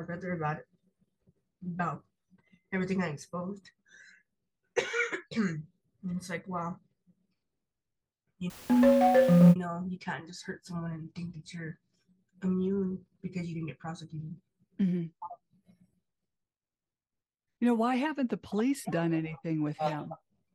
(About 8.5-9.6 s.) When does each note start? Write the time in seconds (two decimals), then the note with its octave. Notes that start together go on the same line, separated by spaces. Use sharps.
8.70 B3
8.83 C#5
9.01 F#5
9.14 C5
9.28 F3
9.41 F3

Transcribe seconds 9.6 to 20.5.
know, you can't just hurt someone and think that you're immune because you didn't get prosecuted. Mm-hmm. You know, why haven't the police done anything with him?